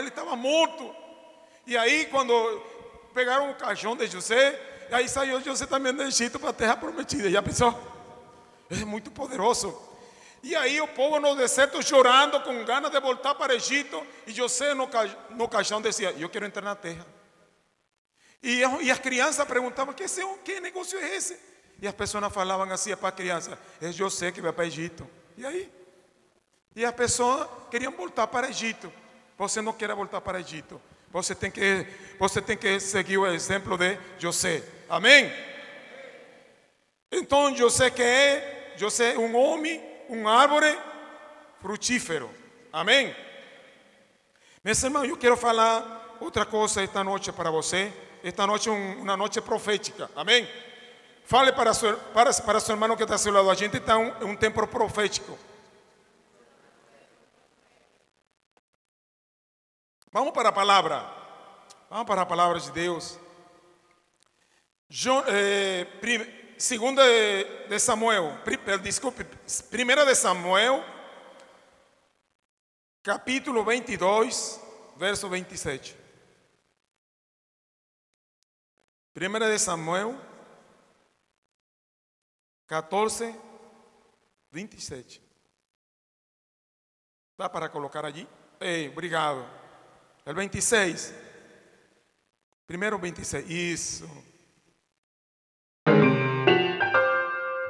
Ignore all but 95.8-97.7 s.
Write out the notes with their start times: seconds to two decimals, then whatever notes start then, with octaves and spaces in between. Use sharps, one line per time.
95.87 D3 D#3 G#3 C#4
96.02 C3 D7
96.47 F3 F#4 B6 E7 F7
96.80 G5 G6
96.94 C5 D6 F6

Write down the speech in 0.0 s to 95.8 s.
ele estava morto. E aí, quando pegaram o caixão de José, aí saiu José também do Egito para a terra prometida. Já pensou? É muito poderoso. E aí o povo no deserto chorando, com ganas de voltar para o Egito. E José no, ca... no caixão dizia: Eu quero entrar na terra. E, e as crianças perguntavam: Que, que negócio é esse? E as pessoas falavam assim para a criança: É José que vai para o Egito. E aí? E as pessoas queriam voltar para o Egito. Você não quer voltar para o Egito. Você tem que, você tem que seguir o exemplo de José. Amém? Então José que é? José é um homem, um árvore frutífero. Amém? Meus irmãos, eu quero falar outra coisa esta noite para você. Esta noite é uma noite profética. Amém? Fale para seu, para, para seu irmão que está ao seu lado. A gente está em um, um tempo profético. Vamos para a palavra. Vamos para a palavra de Deus. Jo, eh, segunda de Samuel, eh, desculpe, primeira de Samuel, capítulo 22, verso 27. Primeira de Samuel, 14, 27. Dá para colocar allí? Ei, obrigado. El 26. Primero 26. Isso.